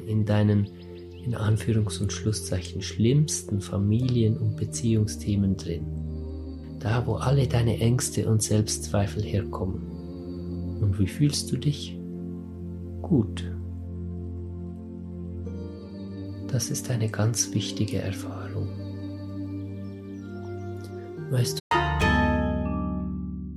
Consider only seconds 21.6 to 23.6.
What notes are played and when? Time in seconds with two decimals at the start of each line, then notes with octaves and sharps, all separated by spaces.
21.71 D2 D3 F3 F4 A4 A#5 B5 D#6
22.00 F#2 F#3 G#3 B3 E4 A4 D#5 G#5
22.66 D4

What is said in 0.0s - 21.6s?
in deinen in Anführungs- und Schlusszeichen schlimmsten Familien- und Beziehungsthemen drin. Da, wo alle deine Ängste und Selbstzweifel herkommen. Und wie fühlst du dich? Gut. Das ist eine ganz wichtige Erfahrung. Weißt